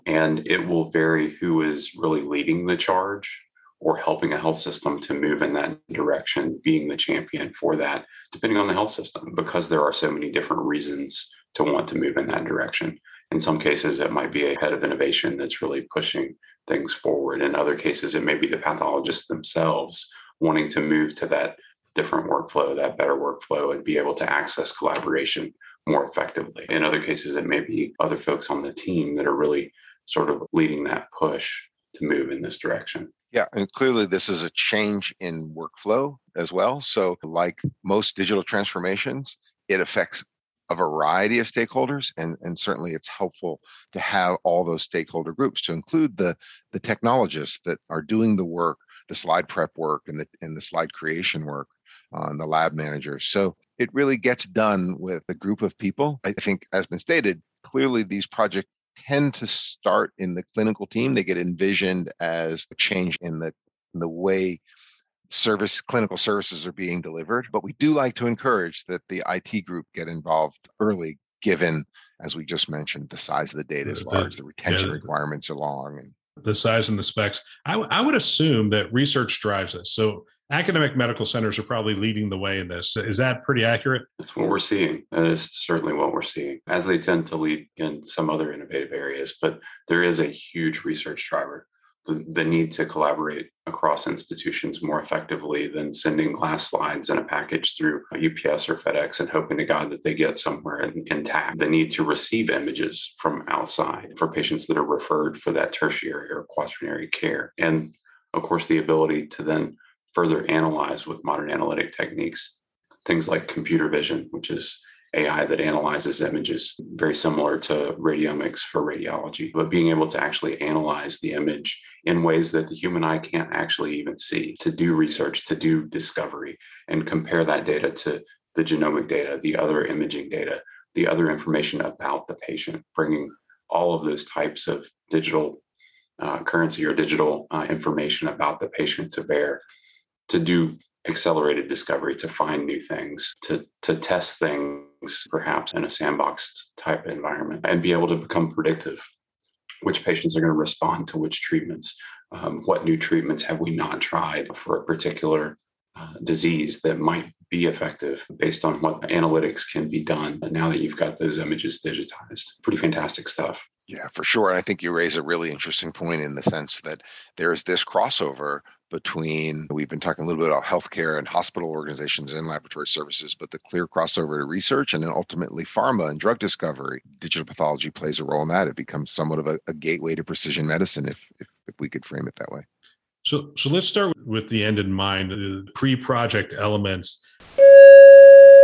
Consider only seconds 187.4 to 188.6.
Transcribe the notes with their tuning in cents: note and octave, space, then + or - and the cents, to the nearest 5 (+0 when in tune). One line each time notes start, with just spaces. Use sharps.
C#5 -10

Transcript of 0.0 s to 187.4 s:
And it will vary who is really leading the charge or helping a health system to move in that direction, being the champion for that, depending on the health system, because there are so many different reasons to want to move in that direction. In some cases, it might be a head of innovation that's really pushing things forward. In other cases, it may be the pathologists themselves wanting to move to that different workflow, that better workflow, and be able to access collaboration more effectively. In other cases, it may be other folks on the team that are really sort of leading that push to move in this direction. Yeah, and clearly this is a change in workflow as well. So, like most digital transformations, it affects a variety of stakeholders, and, and certainly it's helpful to have all those stakeholder groups to include the the technologists that are doing the work, the slide prep work, and the and the slide creation work, on uh, the lab managers. So it really gets done with a group of people. I think, as been stated, clearly these projects tend to start in the clinical team. They get envisioned as a change in the in the way service clinical services are being delivered. But we do like to encourage that the IT group get involved early, given as we just mentioned, the size of the data is large, the retention yeah. requirements are long, and the size and the specs. I, w- I would assume that research drives this. So academic medical centers are probably leading the way in this. Is that pretty accurate? That's what we're seeing. That is certainly what we're seeing, as they tend to lead in some other innovative areas. But there is a huge research driver the, the need to collaborate across institutions more effectively than sending glass slides in a package through UPS or FedEx and hoping to God that they get somewhere in, intact. The need to receive images from outside for patients that are referred for that tertiary or quaternary care. And of course, the ability to then further analyze with modern analytic techniques, things like computer vision, which is AI that analyzes images, very similar to radiomics for radiology, but being able to actually analyze the image in ways that the human eye can't actually even see, to do research, to do discovery, and compare that data to the genomic data, the other imaging data, the other information about the patient, bringing all of those types of digital uh, currency or digital uh, information about the patient to bear to do accelerated discovery to find new things to to test things perhaps in a sandbox type environment and be able to become predictive which patients are going to respond to which treatments um, what new treatments have we not tried for a particular uh, disease that might be effective based on what analytics can be done now that you've got those images digitized pretty fantastic stuff yeah, for sure. And I think you raise a really interesting point in the sense that there's this crossover between we've been talking a little bit about healthcare and hospital organizations and laboratory services, but the clear crossover to research and then ultimately pharma and drug discovery. Digital pathology plays a role in that. It becomes somewhat of a, a gateway to precision medicine, if, if if we could frame it that way. So, so let's start with the end in mind, the pre-project elements